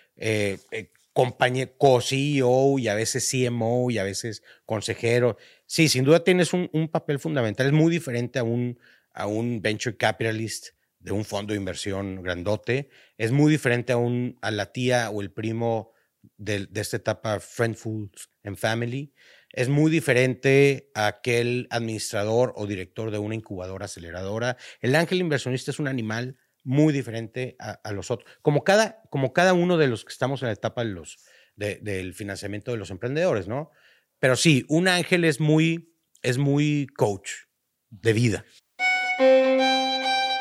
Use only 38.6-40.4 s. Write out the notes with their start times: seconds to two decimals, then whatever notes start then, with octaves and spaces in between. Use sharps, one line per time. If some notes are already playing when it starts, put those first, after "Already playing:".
38.80 F#5
39.19 C4
39.59 G5
40.03 G5